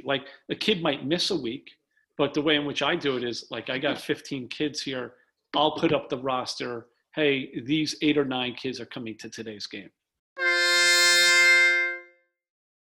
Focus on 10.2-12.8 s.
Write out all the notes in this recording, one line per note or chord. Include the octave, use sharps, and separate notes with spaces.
F4 C5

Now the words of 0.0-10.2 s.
Like a kid might miss a week, but the way in which I do it is like I got 15 kids here. I'll put up the roster. Hey, these eight or nine kids are coming to today's game,